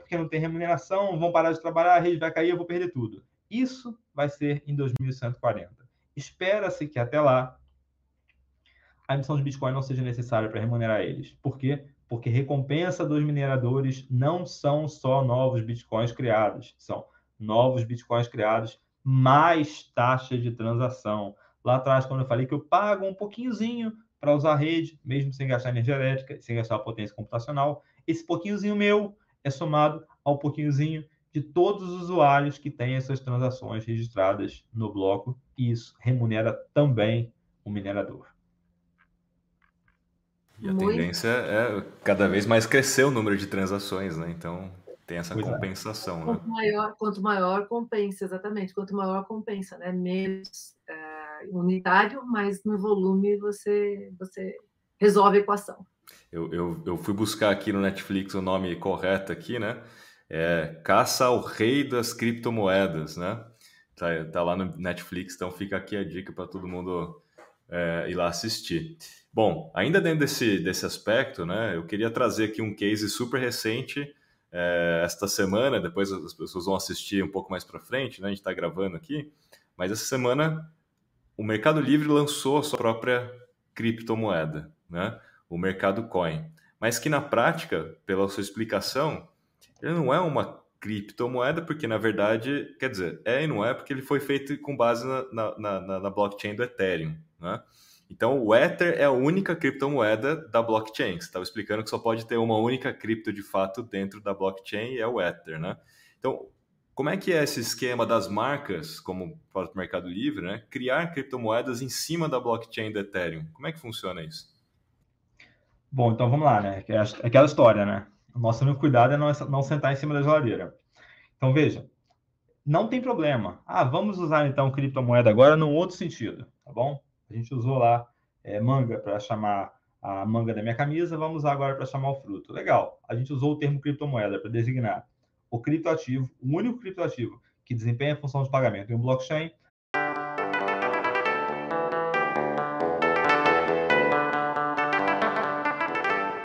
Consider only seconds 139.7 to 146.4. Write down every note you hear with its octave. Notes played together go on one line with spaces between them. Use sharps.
D3 G4
D3
G2 A4
B4
G2
A4
B2 G4
E4
B2 E4
G4
D2 A4
D2
E3
E3
D2 G4
D2
D3
E2
E2 A4
G4
D3 A4
E2 A4
E2
D2 B4
D3
D3
D3
D3 A4
G4
G2
E4
D3 A3
A3
D3
D3 D4
E4
E2
A4
G4
G2 A4